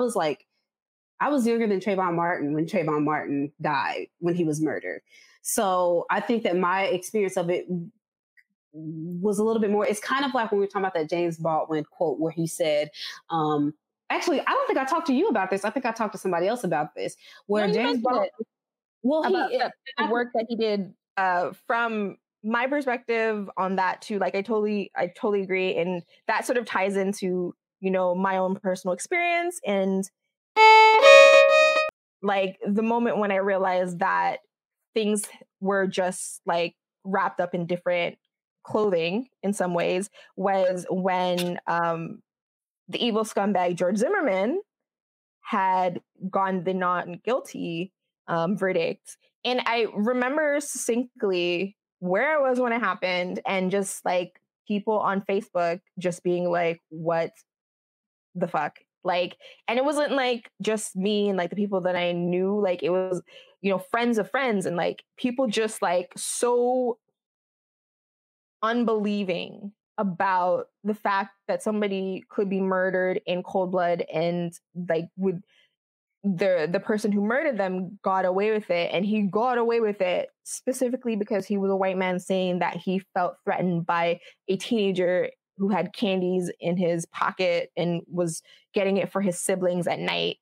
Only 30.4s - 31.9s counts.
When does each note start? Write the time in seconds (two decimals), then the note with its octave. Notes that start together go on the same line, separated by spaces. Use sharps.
30.57 A4
31.01 C#5 D#5
31.49 D#5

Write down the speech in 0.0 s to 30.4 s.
was like, I was younger than Trayvon Martin when Trayvon Martin died, when he was murdered. So I think that my experience of it was a little bit more, it's kind of like when we were talking about that James Baldwin quote where he said, um, actually, I don't think I talked to you about this. I think I talked to somebody else about this, where no, James Baldwin, well, he, the, the work that he did uh, from my perspective on that too. Like I totally, I totally agree, and that sort of ties into you know my own personal experience and